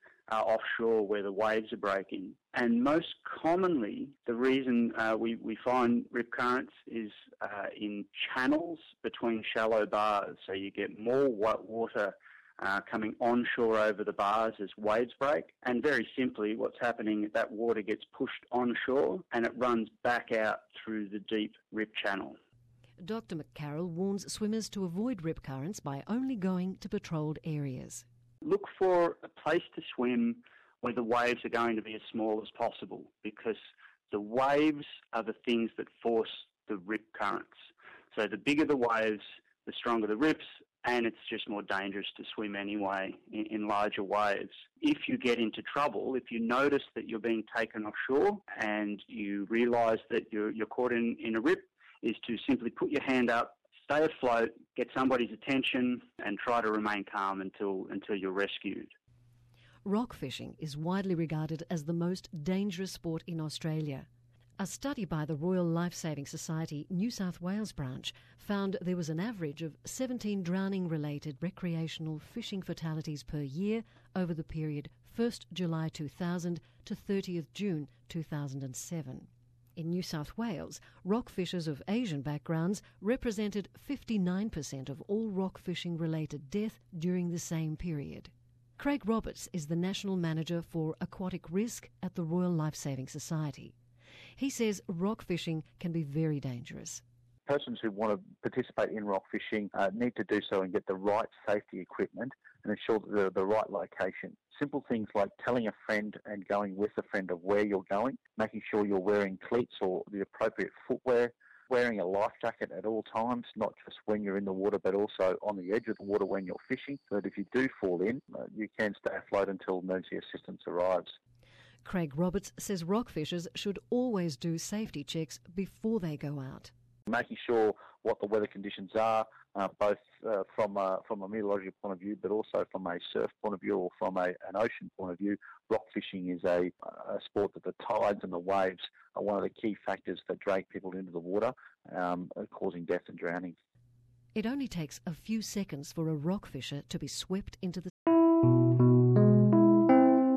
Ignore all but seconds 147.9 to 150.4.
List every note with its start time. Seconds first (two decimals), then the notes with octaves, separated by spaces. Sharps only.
148.07 E4
148.43 B2
148.80 B2
149.16 G#3
149.53 E4
149.89 C4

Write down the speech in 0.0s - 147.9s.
uh, offshore where the waves are breaking. And most commonly, the reason uh, we, we find rip currents is uh, in channels between shallow bars. So you get more white water uh, coming onshore over the bars as waves break. And very simply, what's happening, is that water gets pushed onshore and it runs back out through the deep rip channel. Dr. McCarroll warns swimmers to avoid rip currents by only going to patrolled areas look for a place to swim where the waves are going to be as small as possible because the waves are the things that force the rip currents. So the bigger the waves, the stronger the rips, and it's just more dangerous to swim anyway in, in, larger waves. If you get into trouble, if you notice that you're being taken offshore and you realise that you're, you're caught in, in a rip, is to simply put your hand up, stay afloat, get somebody's attention, and try to remain calm until, until you're rescued. Rock fishing is widely regarded as the most dangerous sport in Australia. A study by the Royal Lifesaving Society New South Wales branch found there was an average of 17 drowning related recreational fishing fatalities per year over the period 1st July 2000 to 30th June 2007. In New South Wales, rockfishers of Asian backgrounds represented 59% of all rock fishing related death during the same period. Craig Roberts is the National Manager for Aquatic Risk at the Royal Lifesaving Society. He says rock fishing can be very dangerous. Persons who want to participate in rock fishing uh, need to do so and get the right safety equipment and ensure that they're the right location. Simple things like telling a friend and going with a friend of where you're going, making sure you're wearing cleats or the appropriate footwear, wearing a life jacket at all times, not just when you're in the water, but also on the edge of the water when you're fishing, so that if you do fall in, uh, you can stay afloat until emergency assistance arrives. Craig Roberts says rockfishers should always do safety checks before they go out making sure what the weather conditions are, uh, both uh, from a, from a meteorological point of view, but also from a surf point of view or from a, an ocean point of view, rock fishing is a, a sport that the tides and the waves are one of the key factors that drag people into the water, um, causing death and drowning. It only takes a few seconds for a rock fisher to be swept into the